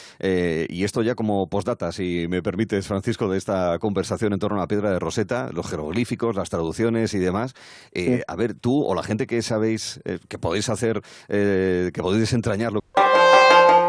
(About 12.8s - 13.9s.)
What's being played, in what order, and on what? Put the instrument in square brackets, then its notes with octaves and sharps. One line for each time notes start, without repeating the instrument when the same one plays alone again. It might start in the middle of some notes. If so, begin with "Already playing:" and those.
[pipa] G3 [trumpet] C5
[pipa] F3
G3
F3
F3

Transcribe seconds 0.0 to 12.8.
eh, y esto ya como postdata, si me permites, Francisco, de esta conversación en torno a la piedra de Rosetta, los jeroglíficos, las traducciones y demás. A ver, tú o la gente que sabéis que podéis hacer, que podéis desentrañar lo